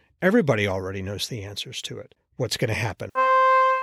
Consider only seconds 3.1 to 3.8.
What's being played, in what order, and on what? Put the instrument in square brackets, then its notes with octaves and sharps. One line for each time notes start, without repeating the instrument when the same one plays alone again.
[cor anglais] C5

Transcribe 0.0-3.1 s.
everybody already knows the answers to it. What's going to happen?